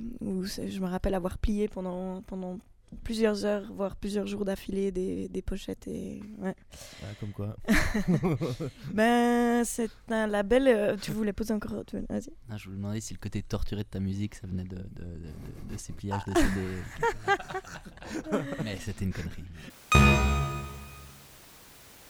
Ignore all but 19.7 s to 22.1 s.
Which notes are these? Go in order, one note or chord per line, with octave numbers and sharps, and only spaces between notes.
C#2 D#6